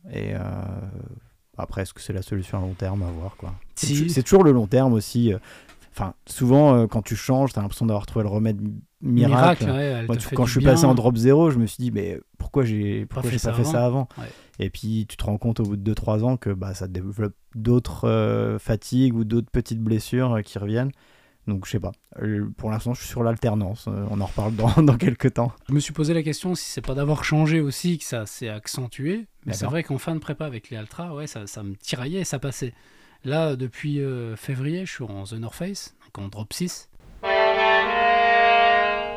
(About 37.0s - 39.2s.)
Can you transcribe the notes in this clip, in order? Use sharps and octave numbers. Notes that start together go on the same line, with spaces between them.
G3 A3
G3 A3
G#3 A#3